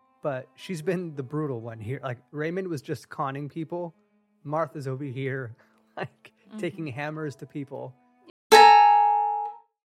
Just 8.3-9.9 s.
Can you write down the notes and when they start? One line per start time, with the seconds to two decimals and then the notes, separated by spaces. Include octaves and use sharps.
8.52 A4 G#5 A#5